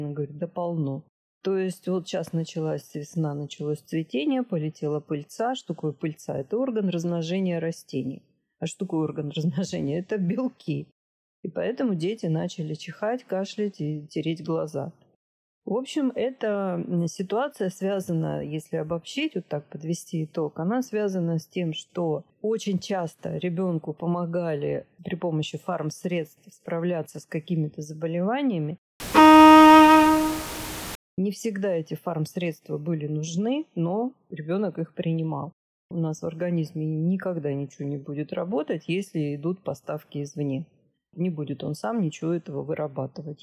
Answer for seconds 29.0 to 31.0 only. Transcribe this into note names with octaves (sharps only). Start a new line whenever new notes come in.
D#4